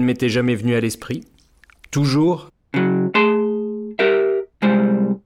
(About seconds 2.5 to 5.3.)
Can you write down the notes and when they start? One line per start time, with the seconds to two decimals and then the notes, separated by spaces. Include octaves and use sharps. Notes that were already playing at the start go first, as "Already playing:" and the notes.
2.74 C#3 F#3
3.15 A3 G#4 A5 C6
3.99 G4 A#4 E5
4.62 C2 G3 G#3 C5